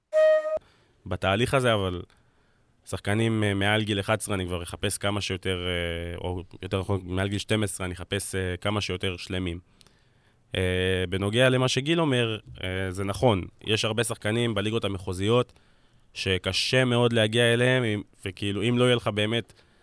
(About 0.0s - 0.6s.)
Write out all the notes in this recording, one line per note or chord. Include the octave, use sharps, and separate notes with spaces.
D#5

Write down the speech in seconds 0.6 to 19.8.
בתהליך הזה, אבל שחקנים אה, מעל גיל 11 אני כבר אחפש כמה שיותר, אה, או יותר נכון, מעל גיל 12 אני אחפש אה, כמה שיותר שלמים. Uh, בנוגע למה שגיל אומר, uh, זה נכון, יש הרבה שחקנים בליגות המחוזיות שקשה מאוד להגיע אליהם, וכאילו, אם לא יהיה לך באמת